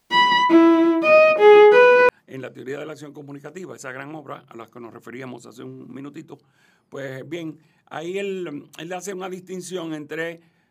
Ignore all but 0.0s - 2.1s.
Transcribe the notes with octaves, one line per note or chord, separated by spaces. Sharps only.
B5
E4
D#5
G#4
B4